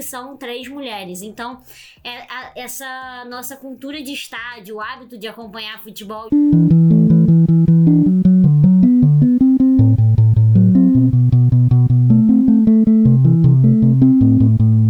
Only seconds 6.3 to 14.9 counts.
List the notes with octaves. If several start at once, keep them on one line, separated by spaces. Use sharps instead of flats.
D4
E3
E3
A3
E3
E3
E3
E3
D4
F#3
F#3
D3
F#3
B3
D3
B3
C4
C4
A2
A2
A2
A2
F#3
C4
B2
B2
B2
B2
B2
B2
A3
C4
A3
A3
A3
C3
E3
C3
A3
C3
C4
A2
A2
A2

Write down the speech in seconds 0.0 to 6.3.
são três mulheres. Então, é, a, essa nossa cultura de estádio, o hábito de acompanhar futebol